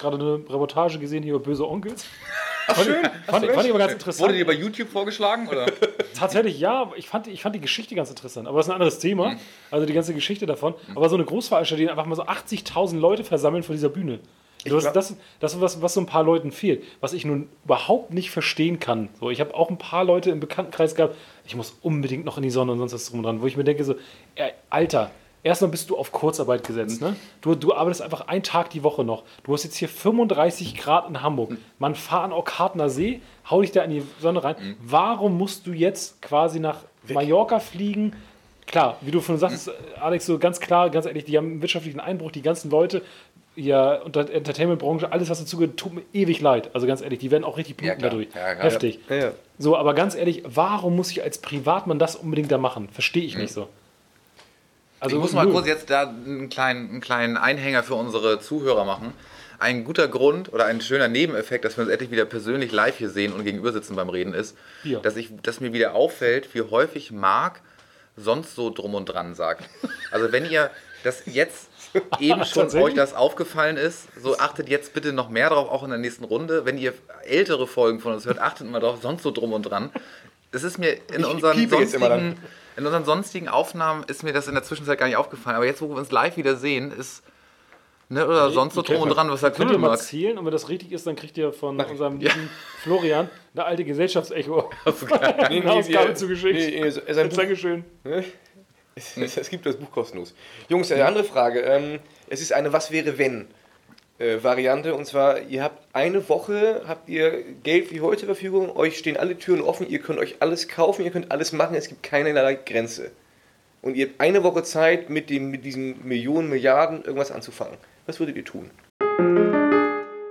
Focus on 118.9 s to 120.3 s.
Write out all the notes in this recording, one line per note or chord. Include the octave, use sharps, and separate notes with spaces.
G#4
F3
G#3
D4
G#4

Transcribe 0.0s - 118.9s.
gerade eine Reportage gesehen hier über Böse Onkels. schön. Fand, ich- fand ich aber ganz interessant. Wurde dir bei YouTube vorgeschlagen? Oder? Tatsächlich ja, aber ich fand, ich fand die Geschichte ganz interessant. Aber das ist ein anderes Thema. Also die ganze Geschichte davon. Aber so eine Großveranstaltung, die einfach mal so 80.000 Leute versammeln vor dieser Bühne. Das, glaub- das, das ist was, was so ein paar Leuten fehlt. Was ich nun überhaupt nicht verstehen kann. So, ich habe auch ein paar Leute im Bekanntenkreis gehabt, ich muss unbedingt noch in die Sonne und sonst was drum dran, wo ich mir denke so, ey, Alter, erstmal bist du auf Kurzarbeit gesetzt, ne? Du, du arbeitest einfach einen Tag die Woche noch. Du hast jetzt hier 35 Grad in Hamburg. Man fahr an Orkatner See, hau dich da in die Sonne rein. Warum musst du jetzt quasi nach Mallorca fliegen? Klar, wie du von sagst, Alex, so ganz klar, ganz ehrlich, die haben einen wirtschaftlichen Einbruch, die ganzen Leute, ja, und der Entertainment-Branche, alles, was dazu gehört, tut mir ewig leid. Also ganz ehrlich, die werden auch richtig bluten klar. dadurch. Ja, klar. Heftig. Ja, ja. So, aber ganz ehrlich, warum muss ich als Privatmann das unbedingt da machen? Verstehe ich nicht so. Also, ich muss mal kurz jetzt da einen kleinen, einen kleinen Einhänger für unsere Zuhörer machen. Ein guter Grund oder ein schöner Nebeneffekt, dass wir uns endlich wieder persönlich live hier sehen und gegenüber sitzen beim Reden ist, Ja. dass, ich, dass mir wieder auffällt, wie häufig Marc sonst so drum und dran sagt. Also wenn ihr das jetzt eben schon euch das aufgefallen ist, so achtet jetzt bitte noch mehr drauf, auch in der nächsten Runde. Wenn ihr ältere Folgen von uns hört, achtet mal drauf, sonst so drum und dran. Es ist mir in unseren sonstigen, in unseren sonstigen Aufnahmen ist mir das in der Zwischenzeit gar nicht aufgefallen. Aber jetzt, wo wir uns live wieder sehen, ist ne, oder sonst so drum und dran, was sagt Könnt ihr mal zählen und wenn das richtig ist, dann kriegt ihr von unserem lieben Florian eine alte Gesellschaftsecho Nee, eine nee, Ausgabe zugeschickt. nee, nee, sein Dankeschön. Es, es, es gibt das Buch kostenlos. Jungs, eine andere Frage. Ähm, es ist eine Was wäre wenn äh, Variante und zwar ihr habt eine Woche, habt ihr Geld wie heute zur Verfügung, euch stehen alle Türen offen, ihr könnt euch alles kaufen, ihr könnt alles machen, es gibt keinerlei Grenze. Und ihr habt eine Woche Zeit mit, dem, mit diesen Millionen, Milliarden irgendwas anzufangen. Was würdet ihr tun?